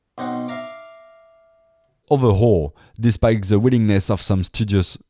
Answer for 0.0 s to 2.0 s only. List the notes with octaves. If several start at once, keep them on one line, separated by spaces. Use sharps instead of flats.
B1 C4 D#4 F#5
E5 F5 A#5 D6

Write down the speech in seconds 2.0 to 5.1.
overall, despite the willingness of some studios